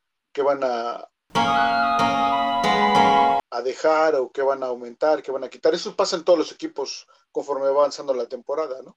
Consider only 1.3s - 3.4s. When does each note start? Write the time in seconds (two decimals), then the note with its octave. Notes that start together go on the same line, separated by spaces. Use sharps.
1.35 A#3 C#4 C#6
1.46 D#6
1.56 F#6
1.67 F6
1.83 D#6
1.99 A#3 C#4
2.31 B5
2.64 G#3 B3
2.95 A#3 C#4 C#6
3.05 B5
3.17 C#6